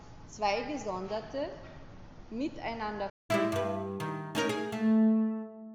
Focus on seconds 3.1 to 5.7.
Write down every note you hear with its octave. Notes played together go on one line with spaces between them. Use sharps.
G3 G#3 E4
G2 B4
D#3
C#4 D#4 A#4
G#4
A3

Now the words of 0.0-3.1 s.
zwei gesonderte, miteinander